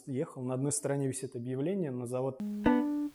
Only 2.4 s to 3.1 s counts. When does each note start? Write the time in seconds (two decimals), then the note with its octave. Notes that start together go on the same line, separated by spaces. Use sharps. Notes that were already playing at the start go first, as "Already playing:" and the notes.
Already playing: G#3
2.66 B3 D4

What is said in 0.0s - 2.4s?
ехал, на одной стороне висит объявление, на завод